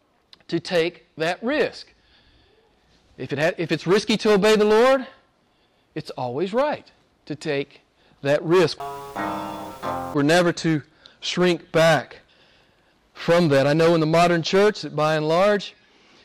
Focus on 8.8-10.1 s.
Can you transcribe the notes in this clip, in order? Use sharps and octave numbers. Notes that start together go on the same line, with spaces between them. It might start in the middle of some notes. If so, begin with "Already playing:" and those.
Already playing: C#3
G2 C3 D#3 G#3 D#4
F2 G#2 C3 F3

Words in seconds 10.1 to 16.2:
We're never to shrink back from that. I know in the modern church that by and large,